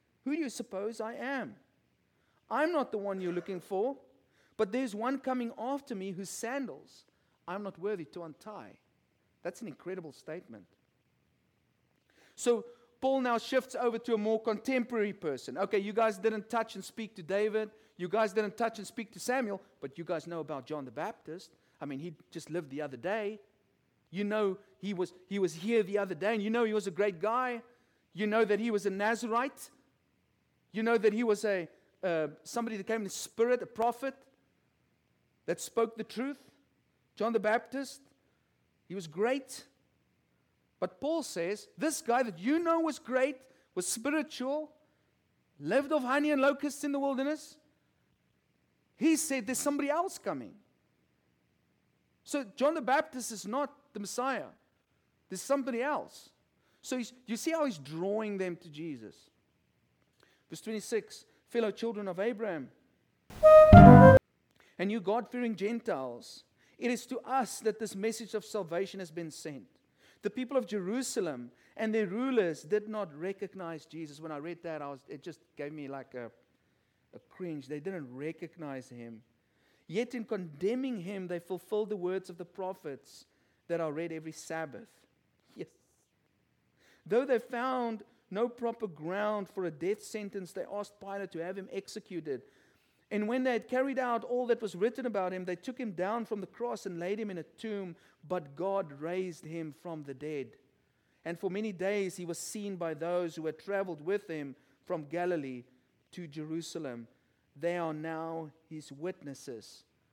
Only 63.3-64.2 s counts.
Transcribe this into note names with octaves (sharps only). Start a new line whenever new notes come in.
D#5
G2 D3 F5
B3
C5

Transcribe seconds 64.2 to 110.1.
and you God fearing Gentiles, it is to us that this message of salvation has been sent. The people of Jerusalem and their rulers did not recognize Jesus. When I read that, I was, it just gave me like a, a cringe. They didn't recognize him. Yet, in condemning him, they fulfilled the words of the prophets that are read every Sabbath. Yes. Though they found no proper ground for a death sentence, they asked Pilate to have him executed. And when they had carried out all that was written about him, they took him down from the cross and laid him in a tomb. But God raised him from the dead. And for many days he was seen by those who had traveled with him from Galilee to Jerusalem. They are now his witnesses